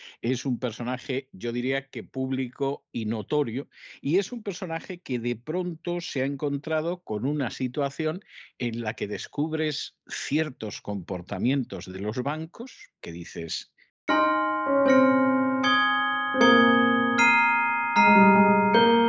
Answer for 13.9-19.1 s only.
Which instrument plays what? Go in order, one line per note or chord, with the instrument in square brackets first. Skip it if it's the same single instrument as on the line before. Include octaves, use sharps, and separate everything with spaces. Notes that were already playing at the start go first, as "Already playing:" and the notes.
[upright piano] D#4 [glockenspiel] G#5 C6 F6 A#6 C#7
[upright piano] C#4
[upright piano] C4 [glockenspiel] G#5 C6 F6 A#6 C#7
[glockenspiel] G#5 D#6 G#6 C#7 G7
[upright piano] C4
[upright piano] A#3 [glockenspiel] G#5 D#6 G#6 C#7 G7
[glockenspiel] A#5 F6 C7 D#7
[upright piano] G#3 [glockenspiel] A#5 F6 C7 D#7
[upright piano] G#3
G3
G#3
[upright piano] A#3 [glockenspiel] G6 C#7 G7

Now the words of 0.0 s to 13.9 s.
es un personaje, yo diría que público y notorio, y es un personaje que de pronto se ha encontrado con una situación en la que descubres ciertos comportamientos de los bancos que dices,